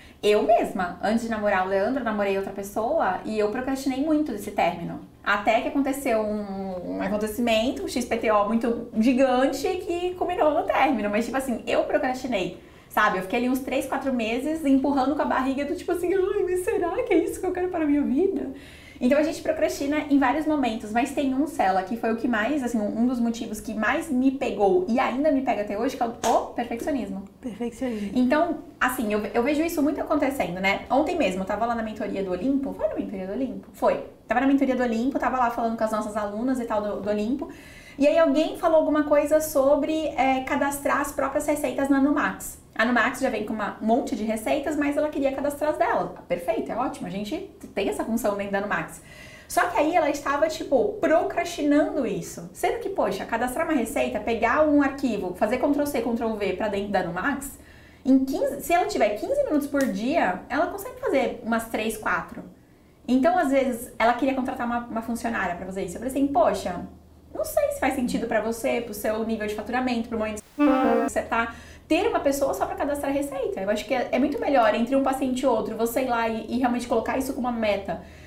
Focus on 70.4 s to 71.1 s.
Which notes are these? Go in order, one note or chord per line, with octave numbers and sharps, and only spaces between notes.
D4
C4
A#3